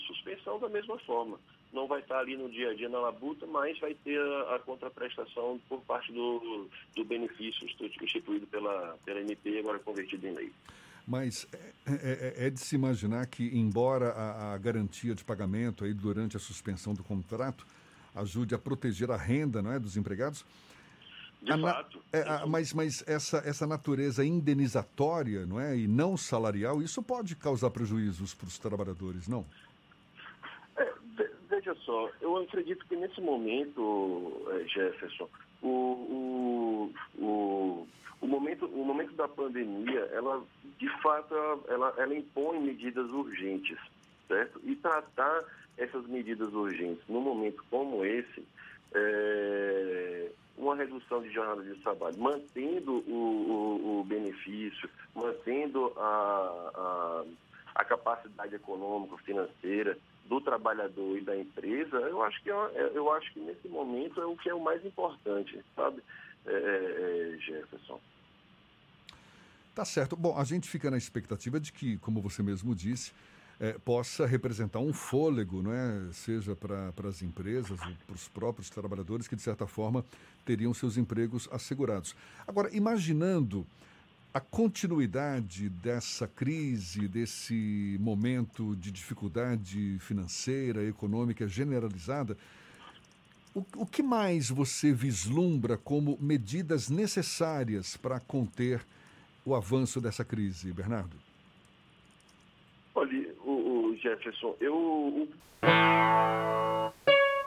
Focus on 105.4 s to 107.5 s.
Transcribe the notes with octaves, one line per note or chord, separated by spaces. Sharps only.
A2 E3
C#5